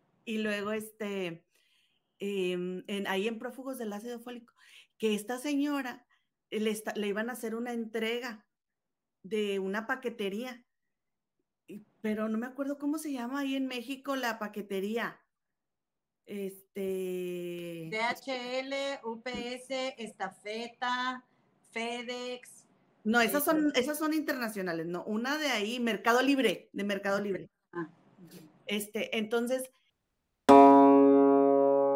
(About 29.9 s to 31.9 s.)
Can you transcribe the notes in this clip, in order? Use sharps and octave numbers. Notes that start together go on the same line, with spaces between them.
C#3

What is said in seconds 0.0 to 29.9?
Y luego, este, em, en, ahí en Prófugos del Ácido Fólico, que esta señora le, le iban a hacer una entrega de una paquetería, pero no me acuerdo cómo se llama ahí en México la paquetería. Este. DHL, UPS, Estafeta, FedEx. No, esas son, esas son internacionales, no. Una de ahí, Mercado Libre, de Mercado Libre. Ah, este, entonces